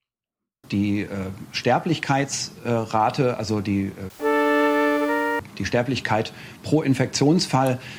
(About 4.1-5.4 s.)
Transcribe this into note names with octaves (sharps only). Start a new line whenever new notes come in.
D4 A4
A4
A#4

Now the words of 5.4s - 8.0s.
die Sterblichkeit pro Infektionsfall,